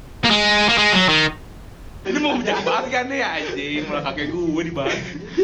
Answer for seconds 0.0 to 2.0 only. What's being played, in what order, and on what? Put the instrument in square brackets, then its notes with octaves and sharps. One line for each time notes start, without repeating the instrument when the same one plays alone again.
[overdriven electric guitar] A#3
G#3
A#3
G#3
F#3
D#3